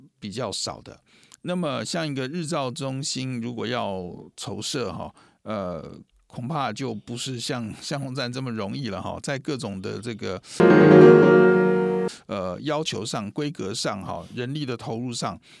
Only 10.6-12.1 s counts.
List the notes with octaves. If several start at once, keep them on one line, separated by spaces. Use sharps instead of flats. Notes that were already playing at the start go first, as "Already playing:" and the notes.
Already playing: F3 F#3 G#3 A#3
D#3 F#3
D#3 F#3
F#3 A#3
F#3 A#3
F#3 A#3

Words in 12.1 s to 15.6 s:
呃要求上、规格上哈、人力的投入上，